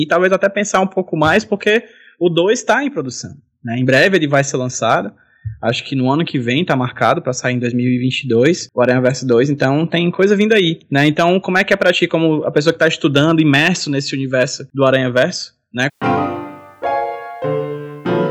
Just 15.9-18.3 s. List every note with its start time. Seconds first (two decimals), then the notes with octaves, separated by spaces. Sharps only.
16.02 G2 D3 C4 F4 G5 D7
16.17 D4 D#6
16.82 A#4 C#5 F5 G#5
17.42 D3 C5
18.05 D#3 F3 F#3 A3 B3